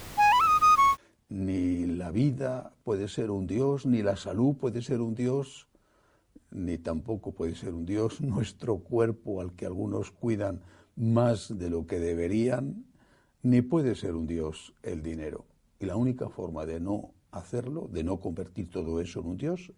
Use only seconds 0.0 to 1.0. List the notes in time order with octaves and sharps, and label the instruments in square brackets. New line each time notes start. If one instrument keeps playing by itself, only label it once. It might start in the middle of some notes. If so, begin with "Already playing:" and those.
[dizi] G#5
B5
E6
D#6
D#6
C#6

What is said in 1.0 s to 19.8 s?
Ni la vida puede ser un dios, ni la salud puede ser un dios, ni tampoco puede ser un dios nuestro cuerpo al que algunos cuidan más de lo que deberían, ni puede ser un dios el dinero. Y la única forma de no hacerlo, de no convertir todo eso en un dios,